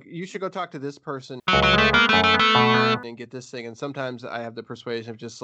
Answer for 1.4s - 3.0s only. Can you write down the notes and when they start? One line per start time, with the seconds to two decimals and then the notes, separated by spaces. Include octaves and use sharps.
1.48 F#3
1.53 C#2
1.63 F#3
1.74 G#3 A3
1.93 A#3 B3
2.09 F#2 A3
2.24 A3
2.34 B3
2.39 A3
2.55 B2
2.74 B3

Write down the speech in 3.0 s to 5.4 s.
and get this thing and sometimes i have the persuasion of just